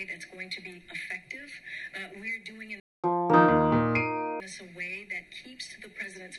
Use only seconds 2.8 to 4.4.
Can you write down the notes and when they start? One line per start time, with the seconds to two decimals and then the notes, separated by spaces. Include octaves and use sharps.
3.04 F3
3.30 D#3 F3 A#3 D#4
3.48 D#2
3.72 A#2
3.95 C7 D7 D#7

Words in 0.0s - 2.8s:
that's going to be effective. Uh, we're doing in